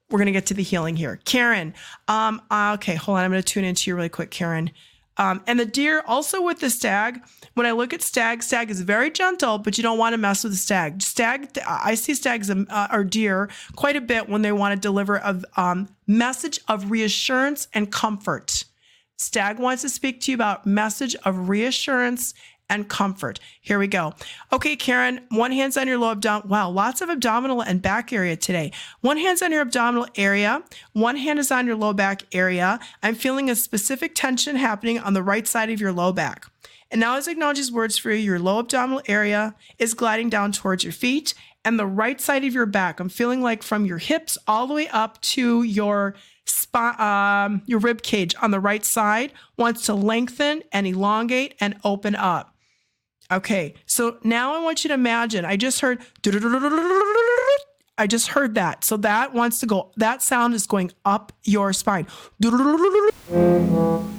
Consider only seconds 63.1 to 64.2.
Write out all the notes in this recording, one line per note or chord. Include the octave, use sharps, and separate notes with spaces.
F2 E3 F3 G#3
E3